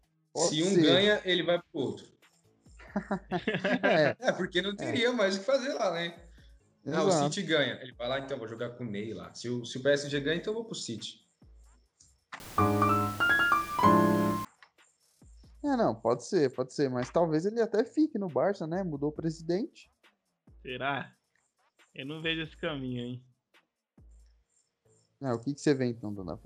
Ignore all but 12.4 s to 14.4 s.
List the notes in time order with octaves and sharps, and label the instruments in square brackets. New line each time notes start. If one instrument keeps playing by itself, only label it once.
[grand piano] G#2 G#3 D4 D6
D6
E6
F6
G#6
F6
D6
B5
A2 F3 G#3 D4 C6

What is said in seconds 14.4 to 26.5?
É, não, pode ser, pode ser, mas talvez ele até fique no Barça, né? Mudou o presidente. Será? Eu não vejo esse caminho, hein? Ah, o que, que você vê então, Dona?